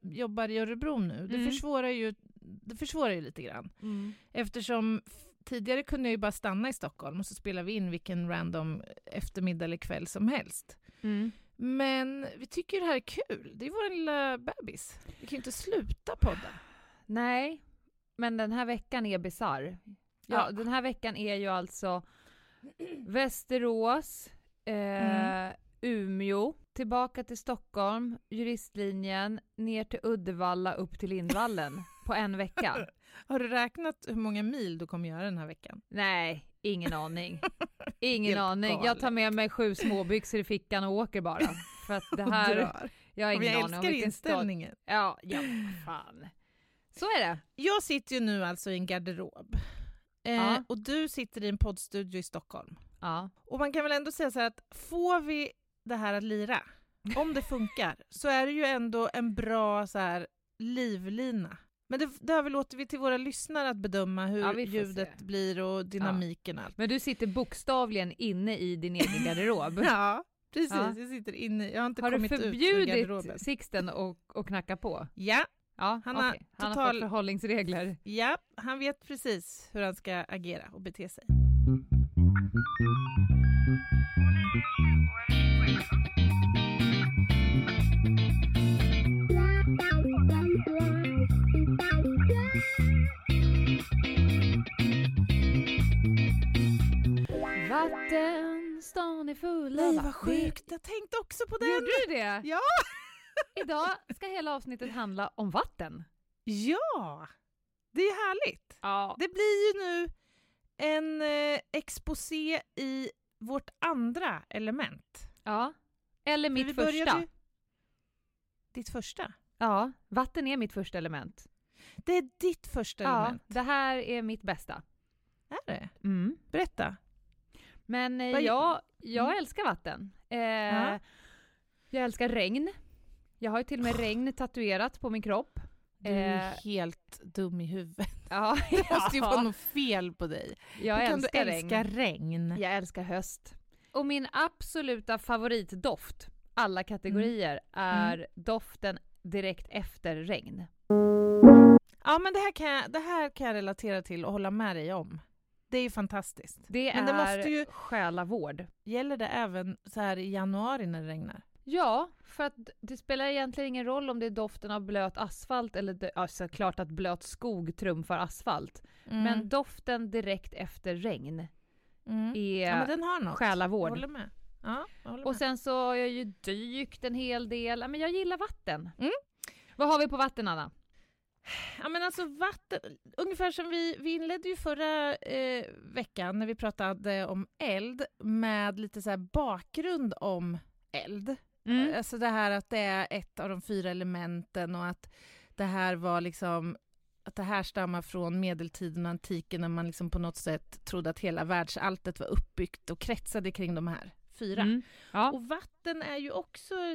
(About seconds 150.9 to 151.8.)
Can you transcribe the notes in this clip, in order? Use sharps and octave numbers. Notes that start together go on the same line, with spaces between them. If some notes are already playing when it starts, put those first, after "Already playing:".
Already playing: G#3
A#2 A#3 C#4